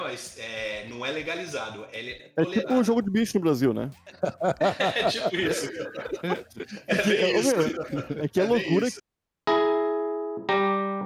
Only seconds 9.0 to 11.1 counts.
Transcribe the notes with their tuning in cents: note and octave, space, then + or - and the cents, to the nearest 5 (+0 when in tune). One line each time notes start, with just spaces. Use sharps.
E4 +0 G#4 +10 A#5 +0
G3 +0 G4 +0 A#5 +0